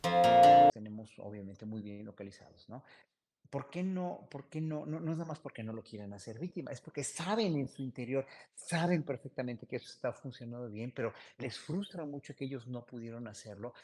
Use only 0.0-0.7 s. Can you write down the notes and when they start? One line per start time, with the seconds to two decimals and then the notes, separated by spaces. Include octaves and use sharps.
0.04 F2 F3
0.24 A#2 A#3
0.43 D3 D4